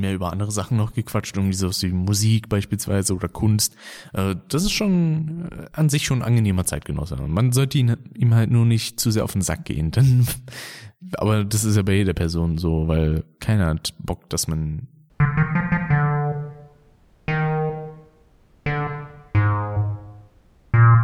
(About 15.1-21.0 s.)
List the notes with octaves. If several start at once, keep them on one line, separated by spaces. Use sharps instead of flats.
D3
D#3
F3
F3
D3
D#3
D3
G#2
A#2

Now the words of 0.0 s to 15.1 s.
mehr über andere Sachen noch gequatscht, irgendwie so wie Musik beispielsweise oder Kunst. Äh, Das ist schon äh, an sich schon ein angenehmer Zeitgenosse. Man sollte ihn, ihm halt nur nicht zu sehr auf den Sack gehen. Dann, aber das ist ja bei jeder Person so, weil keiner hat Bock, dass man,